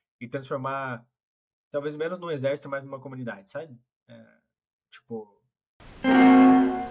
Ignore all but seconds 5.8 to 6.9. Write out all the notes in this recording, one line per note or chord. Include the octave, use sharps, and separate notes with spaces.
A#3 C4 F#4 G4